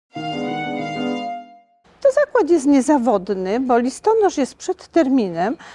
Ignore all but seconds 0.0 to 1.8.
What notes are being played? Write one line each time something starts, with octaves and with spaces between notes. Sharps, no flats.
D#3 F5
G#3 B3 D4
D#3 F#5
G#3 B3 D4
D#3 F5
G#3 B3 D4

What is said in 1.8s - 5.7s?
to zakład jest niezawodny, bo listonosz jest przed terminem